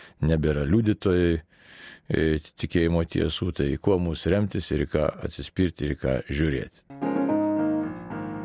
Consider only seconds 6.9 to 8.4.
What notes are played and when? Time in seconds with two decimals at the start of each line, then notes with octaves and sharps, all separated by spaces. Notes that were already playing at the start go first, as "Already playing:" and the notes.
Already playing: C#3
7.02 F3 G#3 C#4 D#4 A#4
7.16 C#4
7.28 G#2 D#4
7.56 D#3 A#3
7.83 A#1
8.10 G#2 D#3 A#3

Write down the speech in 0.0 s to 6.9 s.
nebėra liudytojai e, tikėjimo tiesų, tai kuo mūsų remtis ir ką atsispirti ir ką žiūrėti.